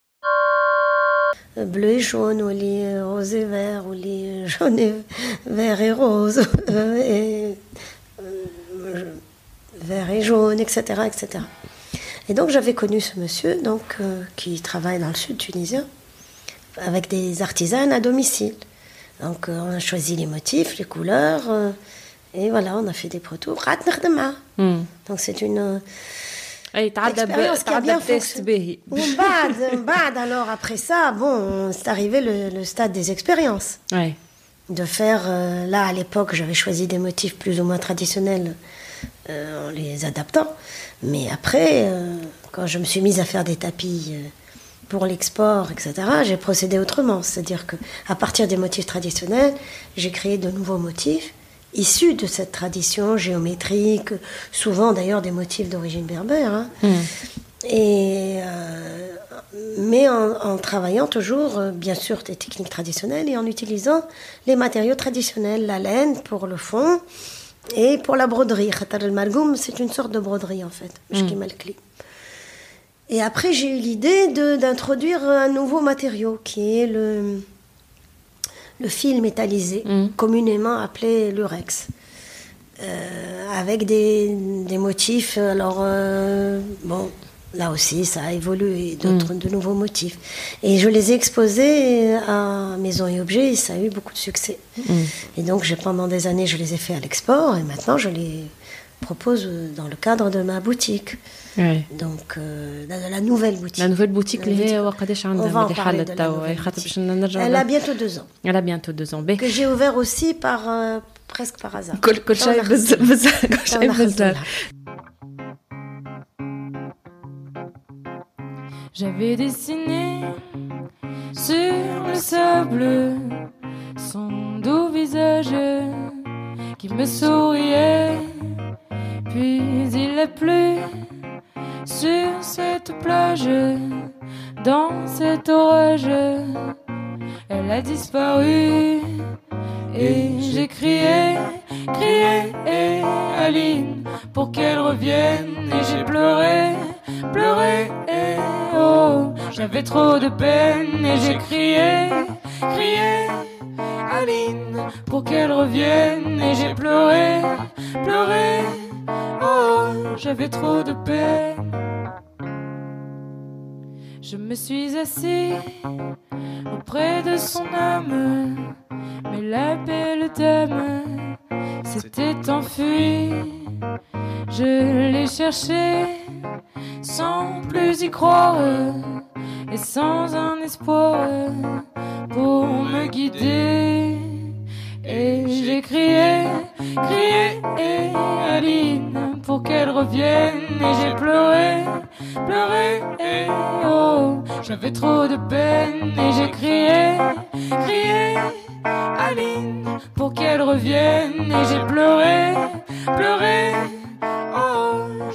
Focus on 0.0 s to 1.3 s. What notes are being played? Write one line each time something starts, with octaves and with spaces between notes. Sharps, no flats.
D5 C6 C#6 F6 G6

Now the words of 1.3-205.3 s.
bleu et jaune, ou elle est rose et vert, ou elle est jaune et vert et rose, euh, et euh, vert et jaune, etc., etc. Et donc j'avais connu ce monsieur, donc euh, qui travaille dans le sud tunisien, avec des artisanes à domicile. Donc euh, on a choisi les motifs, les couleurs, euh, et voilà, on a fait des protos. قعدت نخدم معاه. مم. Donc c'est une اي تعدى ب- expérience qui a تعدى bien بتيست fonctionné. باهي ومن بعد من بعد alors après ça bon c'est arrivé le, le stade des expériences Ouais. de faire euh, là à l'époque j'avais choisi des motifs plus ou moins traditionnels euh, en les adaptant mais après euh, quand je me suis mise à faire des tapis euh, pour l'export etc j'ai procédé autrement c'est-à-dire que à partir des motifs traditionnels j'ai créé de nouveaux motifs issus de cette tradition géométrique souvent d'ailleurs des motifs d'origine berbère hein. Et, euh, mais en, en travaillant toujours, euh, bien sûr, des techniques traditionnelles et en utilisant les matériaux traditionnels, la laine pour le fond et pour la broderie. Khatar al-Margoum, c'est une sorte de broderie en fait, Mshkim al-Kli. Et après, j'ai eu l'idée d'introduire un nouveau matériau qui est le, le fil métallisé, communément appelé l'urex. Euh, avec des, des motifs. Alors, euh, bon, là aussi, ça a évolué, d'autres, de nouveaux motifs. Et je les ai exposés à Maison et Objets, et ça a eu beaucoup de succès. Et donc, j'ai, pendant des années, je les ai fait à l'export, et maintenant, je les propose euh, dans le cadre de ma boutique. Donc, euh, la, nouvelle boutique. La nouvelle boutique, la. On va parler de la eh, boutique. Elle a hein. bientôt deux ans. Elle a bientôt deux ans. Que j'ai ouvert aussi par, euh, presque par hasard. J'avais dessiné sur le sable son doux visage qui me souriait puis il a plu sur cette plage, dans cet orage. Elle a disparu et j'ai crié, crié, et Aline, pour qu'elle revienne. Et j'ai pleuré, pleuré, et oh, j'avais trop de peine. Et j'ai crié, crié, Aline, pour qu'elle revienne. Et j'ai pleuré, pleuré, oh, j'avais trop de peine. Je me suis assis auprès de son âme, mais la belle dame s'était enfuie. Je l'ai cherchée sans plus y croire et sans un espoir pour me guider. Et j'ai crié, crié, et Aline, pour qu'elle revienne. Et j'ai pleuré, pleuré, et oh, j'avais trop de peine. Et j'ai crié, crié, Aline, pour qu'elle revienne. Et j'ai pleuré, pleuré, oh,